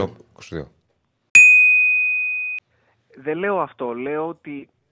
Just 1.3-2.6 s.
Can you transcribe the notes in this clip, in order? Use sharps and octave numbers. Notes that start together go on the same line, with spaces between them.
D#7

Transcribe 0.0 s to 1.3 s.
ο- 22.